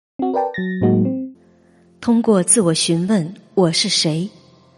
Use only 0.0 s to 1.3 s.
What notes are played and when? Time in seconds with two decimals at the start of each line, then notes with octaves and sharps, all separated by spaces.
0.19 C4 F#4
0.34 A#4 B4 D5 G5 A5
0.54 F#3 A6 A#6
0.81 A2 F#3 G#3 A#3 D#4 F#4
1.05 C4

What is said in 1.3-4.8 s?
通过自我询问我是谁，